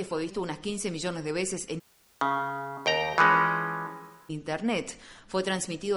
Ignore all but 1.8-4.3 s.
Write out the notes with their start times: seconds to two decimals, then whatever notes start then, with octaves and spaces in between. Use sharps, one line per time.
2.21 C#3
2.86 D#2 G5 A#5
3.18 E3 F3 G#3 C#4